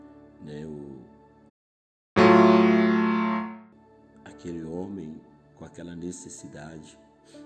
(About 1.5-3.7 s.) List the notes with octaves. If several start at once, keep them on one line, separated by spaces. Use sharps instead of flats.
A2 F#3 A3 F4